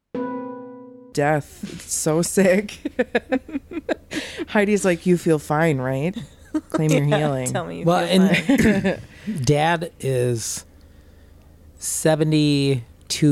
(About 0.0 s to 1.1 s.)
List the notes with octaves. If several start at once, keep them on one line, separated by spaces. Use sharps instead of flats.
A#3 C4 B4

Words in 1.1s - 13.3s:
death. so sick. Heidi's like, "You feel fine, right? Claim you're healing." Tell me. You Well, feel and fine. Dad is seventy-two